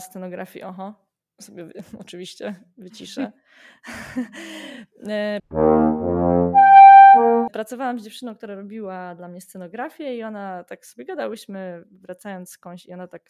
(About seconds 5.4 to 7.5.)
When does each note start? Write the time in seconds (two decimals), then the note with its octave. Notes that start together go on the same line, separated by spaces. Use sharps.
5.54 D#2
6.02 F2
6.55 G5
7.15 A#3